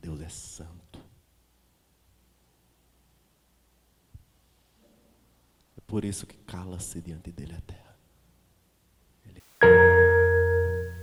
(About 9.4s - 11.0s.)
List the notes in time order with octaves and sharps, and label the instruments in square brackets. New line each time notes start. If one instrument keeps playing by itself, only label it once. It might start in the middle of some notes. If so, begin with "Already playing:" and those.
[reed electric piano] F2 A#4 G#6